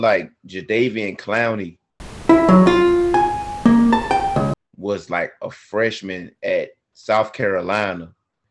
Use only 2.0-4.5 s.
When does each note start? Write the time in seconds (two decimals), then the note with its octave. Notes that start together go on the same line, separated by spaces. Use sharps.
2.29 E4
2.49 F#3
2.67 F4
3.14 G#5
3.66 A#3
3.93 A5
4.11 G5
4.36 C#2